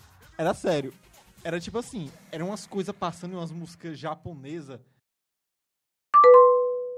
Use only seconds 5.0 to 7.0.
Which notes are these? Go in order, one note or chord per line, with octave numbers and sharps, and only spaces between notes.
D6
B4
C6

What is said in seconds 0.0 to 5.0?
era sério. Era tipo assim, eram umas coisas passando em umas músicas japonesas